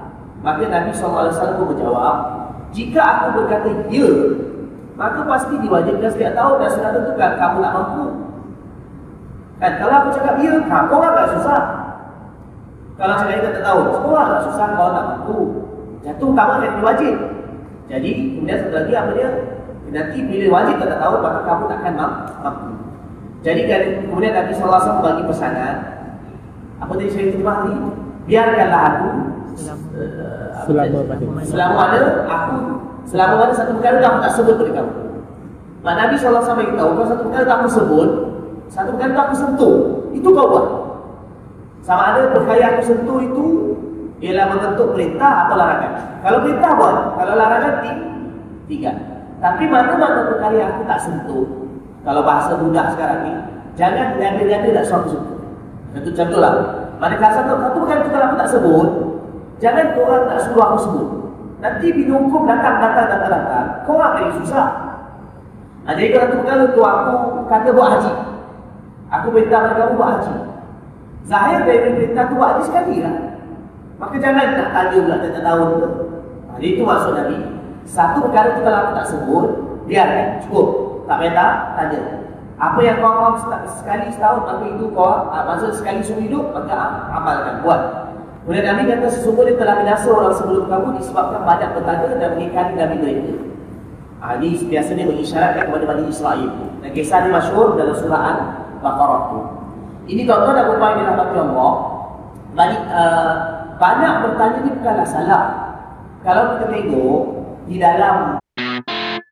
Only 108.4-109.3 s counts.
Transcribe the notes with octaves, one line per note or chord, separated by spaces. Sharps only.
B2
A3 F4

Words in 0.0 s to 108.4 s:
maka Nabi SAW pun menjawab, jika aku berkata ya, maka pasti diwajibkan setiap tahun dan sudah tentu kan kamu tak mampu. Kan kalau aku cakap ya, kamu orang tak susah. Kalau cakap kita tak tahu, semua tak susah kalau tak mampu. Jatuh kamu akan diwajib. Jadi kemudian satu lagi apa dia? Nanti bila wajib tak tahu, maka kamu takkan mampu. Jadi kemudian Nabi SAW bagi pesanan, apa tadi saya terjemah tadi? Biarkanlah aku selama pada selama ada aku selama ada satu perkara aku tak sebut pada kamu. Pak Nabi SAW beritahu kalau satu perkara tak aku sebut, satu perkara tak aku sentuh, itu kau buat. Sama ada perkara aku sentuh itu ialah membentuk perintah atau larangan. Kalau perintah buat, kalau larangan tiga. Tapi mana-mana perkara aku tak sentuh, kalau bahasa mudah sekarang ni, jangan nyata-nyata tak suatu sentuh. Itu contohlah. Manakala satu, satu perkara itu kalau aku tak sebut, jangan orang tak suruh aku sebut. Nanti bila hukum datang, datang, datang, datang, kau akan susah. Nah, jadi kalau satu perkara itu aku kata buat haji. Aku perintah pada kamu buat haji. Zahir dari perintah tu buat haji sekali lah. Maka jangan nak tanya pula tak tahu tu. Jadi itu maksud Nabi. Satu perkara tu kalau aku tak sebut, biarkan, cukup. Tak payah tak, tanya. Apa yang kau mau sekali setahun, maka itu kau, uh, maksud sekali seumur hidup, maka amalkan, buat. Kemudian Nabi kata sesungguhnya telah binasa orang sebelum kamu disebabkan banyak bertanya dan mengikari Nabi mereka. Ha, ini biasanya mengisyaratkan kepada Bani Israel. Dan kisah ini masyhur dalam surah Al-Baqarah itu. Ini tuan-tuan dan puan yang dirahmati Allah. Bani, uh, banyak bertanya ini bukanlah salah. Kalau kita tengok di dalam